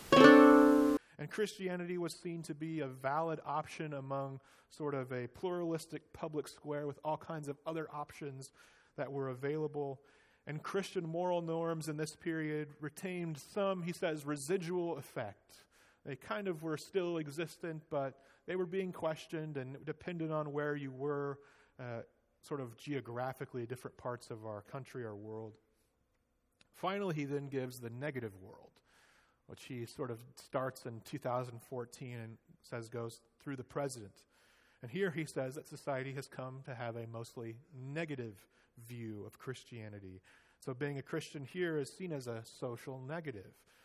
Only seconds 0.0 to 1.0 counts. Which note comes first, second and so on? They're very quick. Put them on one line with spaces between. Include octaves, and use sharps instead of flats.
C#5 C4 A4 D4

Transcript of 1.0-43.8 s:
And Christianity was seen to be a valid option among sort of a pluralistic public square with all kinds of other options that were available and Christian moral norms in this period retained some, he says, residual effect. They kind of were still existent, but they were being questioned and depended on where you were, uh, sort of geographically, different parts of our country or world. Finally, he then gives the negative world, which he sort of starts in 2014 and says goes through the president. And here he says that society has come to have a mostly negative view of Christianity. So being a Christian here is seen as a social negative,